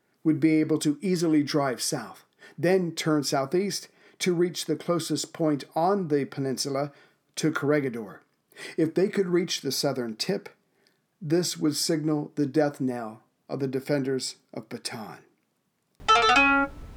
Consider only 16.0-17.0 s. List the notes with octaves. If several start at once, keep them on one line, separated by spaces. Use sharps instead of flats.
A4
A#3
A4
B3
C#4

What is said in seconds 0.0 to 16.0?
would be able to easily drive south, then turn southeast to reach the closest point on the peninsula to Corregidor. If they could reach the southern tip, this would signal the death knell of the defenders of Bataan.